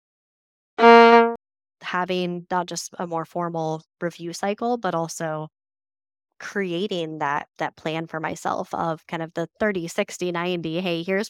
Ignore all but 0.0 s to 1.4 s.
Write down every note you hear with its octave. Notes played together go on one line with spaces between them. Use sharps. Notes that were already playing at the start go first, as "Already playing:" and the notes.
A#3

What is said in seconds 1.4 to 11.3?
having not just a more formal review cycle, but also creating that that plan for myself of kind of the 30 60 90 hey here's